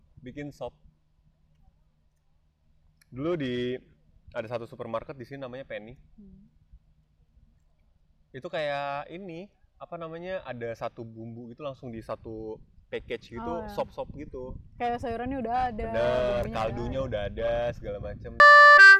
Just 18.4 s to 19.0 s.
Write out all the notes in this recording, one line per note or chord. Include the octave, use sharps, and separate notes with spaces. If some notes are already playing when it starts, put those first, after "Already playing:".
Already playing: D5
G4